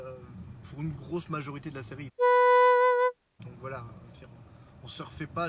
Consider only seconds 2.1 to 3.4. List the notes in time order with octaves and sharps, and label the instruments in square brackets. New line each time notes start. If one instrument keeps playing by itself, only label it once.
[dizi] B4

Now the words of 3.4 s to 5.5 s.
Donc voilà, on se refait pas.